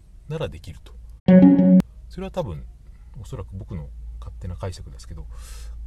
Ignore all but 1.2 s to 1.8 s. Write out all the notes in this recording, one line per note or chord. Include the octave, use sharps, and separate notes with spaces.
F#3
C#4
F#3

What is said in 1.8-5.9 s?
それは多分おそらく僕の勝手な解釈ですけど